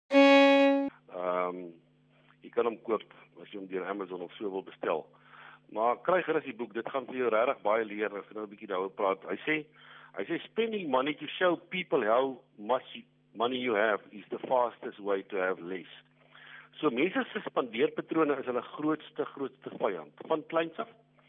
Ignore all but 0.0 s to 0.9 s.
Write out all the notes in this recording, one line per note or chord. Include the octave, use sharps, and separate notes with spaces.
C#4